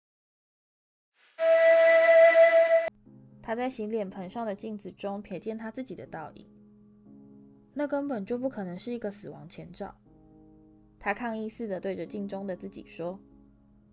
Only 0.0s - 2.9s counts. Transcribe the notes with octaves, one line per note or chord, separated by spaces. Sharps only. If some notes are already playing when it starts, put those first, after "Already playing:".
E5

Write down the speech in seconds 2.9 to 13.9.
他在洗脸盆上的镜子中瞥见他自己的倒影，那根本就不可能是一个死亡前兆。他抗议似的对着镜中的自己说